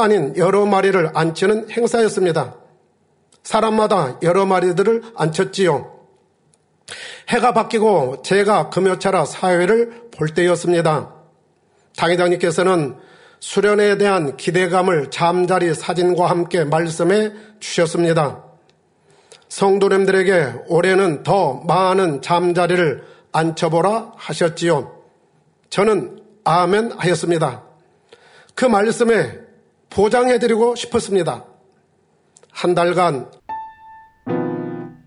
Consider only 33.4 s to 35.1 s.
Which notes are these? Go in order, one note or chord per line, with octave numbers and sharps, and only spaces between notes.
A5
B2 D#3 F3 B3 C4